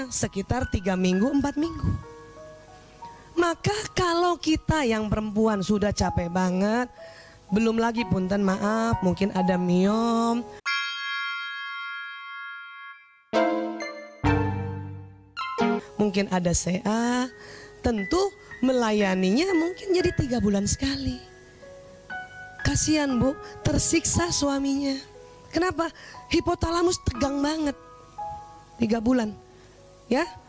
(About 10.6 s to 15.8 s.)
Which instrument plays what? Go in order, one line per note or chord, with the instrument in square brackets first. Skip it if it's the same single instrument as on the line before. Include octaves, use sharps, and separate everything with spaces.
[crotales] C#6 F6 G#6 C7 D7
[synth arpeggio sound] A3 D#4 E4 C5 F5
D5 C7
B1 G2 D3 A#4 G5 A5
C6 E6 F6
G3 A#3 G#4 A#4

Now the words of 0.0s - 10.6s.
Sekitar tiga minggu, empat minggu. Maka kalau kita yang perempuan sudah capek banget, belum lagi punten maaf, mungkin ada miom,